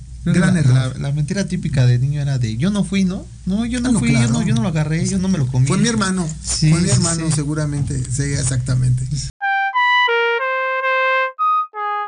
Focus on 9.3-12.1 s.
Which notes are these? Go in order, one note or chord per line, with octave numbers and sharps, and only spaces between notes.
G5
B5
A#4
C5
C5
D#6
G#4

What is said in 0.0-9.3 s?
Gran la, error. la- la mentira típica de niño era de yo no fui, ¿no? No, yo no, Ah, no, fui, claro. yo, no, yo no lo agarré, yo no me lo comí. Fue mi hermano. Sí, fue mi hermano, sí. seguramente. Sí, exactamente.